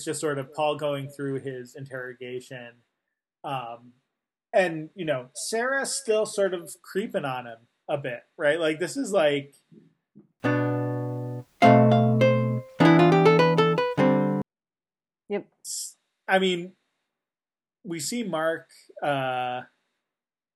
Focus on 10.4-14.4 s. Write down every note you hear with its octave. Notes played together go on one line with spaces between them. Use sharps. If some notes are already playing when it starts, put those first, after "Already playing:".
B2 B3 D4
B2 A3 C4 F5
F5
C5
E3 B3 D4 E4
F4
G4
A4
B4
A4
B4
D3 G3 C4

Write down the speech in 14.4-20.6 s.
Yep. I mean, we see Mark. Uh,